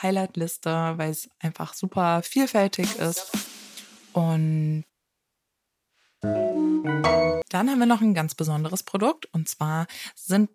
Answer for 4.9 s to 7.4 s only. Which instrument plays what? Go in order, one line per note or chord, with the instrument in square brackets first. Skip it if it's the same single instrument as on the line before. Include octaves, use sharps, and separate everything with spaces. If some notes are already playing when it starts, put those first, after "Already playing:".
[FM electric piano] G#2 [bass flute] E5
[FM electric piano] F#3
[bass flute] D#4
[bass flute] D3 [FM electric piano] D#3 F#5 B5
[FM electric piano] E2 D#3 C#7 [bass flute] B4 [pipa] E5 A#5 C#6